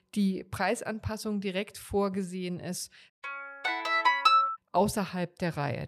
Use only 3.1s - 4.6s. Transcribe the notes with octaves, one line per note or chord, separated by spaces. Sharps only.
C#4
E4 A4 F#5
E5
C#4 B5
E6